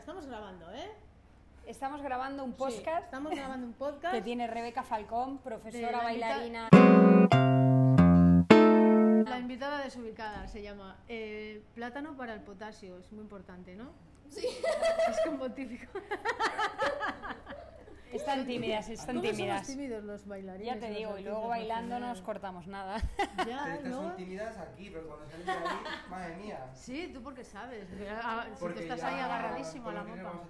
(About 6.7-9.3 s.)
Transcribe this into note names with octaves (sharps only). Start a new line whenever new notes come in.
F#3 G#3 B3 C4
C3 F5
F2
A3 D#4 F4 A4